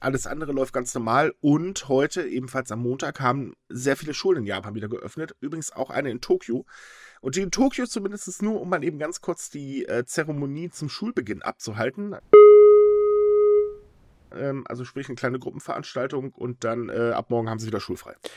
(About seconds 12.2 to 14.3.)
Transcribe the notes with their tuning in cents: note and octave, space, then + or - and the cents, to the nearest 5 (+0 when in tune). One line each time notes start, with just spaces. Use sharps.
G#4 +5